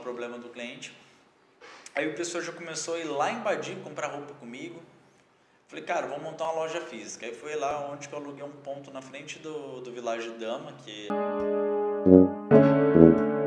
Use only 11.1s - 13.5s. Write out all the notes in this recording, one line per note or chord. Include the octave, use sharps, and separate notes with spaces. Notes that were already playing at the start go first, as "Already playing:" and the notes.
Already playing: G#3 D4 G#4
F#2
D3 A3 C#4
E2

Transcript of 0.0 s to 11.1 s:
o problema do cliente. Aí o pessoal já começou a ir lá em Badia comprar roupa comigo. Falei, cara, vamos montar uma loja física. Aí foi lá onde eu aluguei um ponto na frente do, do Village Dama, que